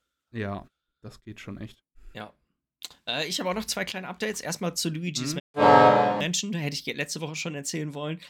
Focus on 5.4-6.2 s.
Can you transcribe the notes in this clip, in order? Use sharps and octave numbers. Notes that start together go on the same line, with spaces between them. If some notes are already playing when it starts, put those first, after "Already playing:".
G#2 B2 D3 F#3